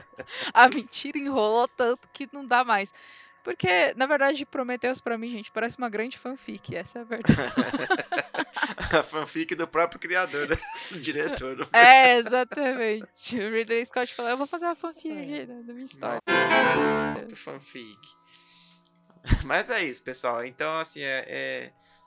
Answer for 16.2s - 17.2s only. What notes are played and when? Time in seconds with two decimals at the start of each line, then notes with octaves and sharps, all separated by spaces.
16.28 A2 C3 E3 F3 G3 F4
16.50 G#3 A3 C4 D#4 E4
16.62 A2 C3 E3
16.74 D2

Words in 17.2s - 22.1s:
Muito fanfic. Mas é isso, pessoal. Então, assim, é, é...